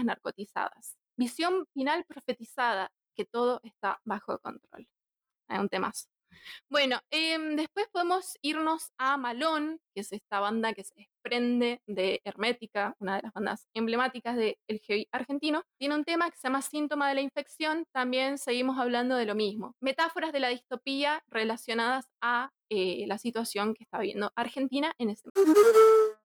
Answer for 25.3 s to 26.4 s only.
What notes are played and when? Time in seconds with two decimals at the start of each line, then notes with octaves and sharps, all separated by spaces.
25.36 G4
25.46 D#4
25.55 G#4
25.64 A#4
25.73 A4